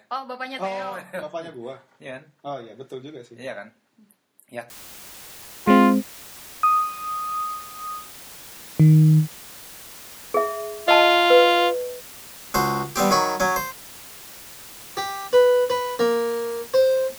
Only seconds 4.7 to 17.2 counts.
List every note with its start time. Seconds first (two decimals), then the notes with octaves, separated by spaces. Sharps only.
5.67 G#3 C4 F4
6.63 D#6
8.80 D#3
10.34 G#4 E5
10.88 F4 D#5 A5
11.30 B4
12.54 C#2 F#4 C5
12.96 G3 B3 C4 G4
13.10 D#3 F#3 B5 C#6
13.40 F#3 C#4
13.56 C5
14.97 G4
15.33 B4
15.70 B4
15.99 A#3
16.74 C5